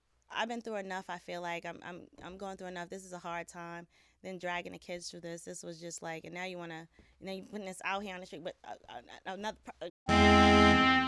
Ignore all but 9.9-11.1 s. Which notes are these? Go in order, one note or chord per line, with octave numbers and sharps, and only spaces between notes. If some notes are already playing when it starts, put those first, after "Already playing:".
E2 G#3 C4